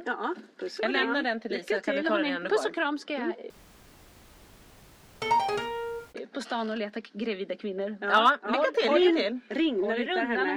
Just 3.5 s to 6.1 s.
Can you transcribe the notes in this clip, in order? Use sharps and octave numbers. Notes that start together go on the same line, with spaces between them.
A4
A#5
G5
G#4
A#4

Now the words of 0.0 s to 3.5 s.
Ja, puss och Jag lämnar den till Lisa. Lycka Kan du ta den igen Puss och kram ska jag